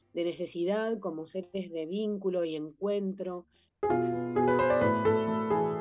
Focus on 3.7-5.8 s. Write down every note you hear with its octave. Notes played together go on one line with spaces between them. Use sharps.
G#4
B2 F4
B3
B2 G#4
B4
B3 C5
D5
A2 B4
A2 A4
A3
E3 G#4